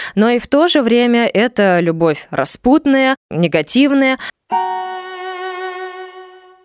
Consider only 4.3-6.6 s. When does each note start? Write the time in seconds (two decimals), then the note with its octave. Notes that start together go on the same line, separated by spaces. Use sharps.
4.52 F#4 F#5 G5 A#5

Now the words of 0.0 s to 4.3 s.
Но и в то же время это любовь распутная, негативная.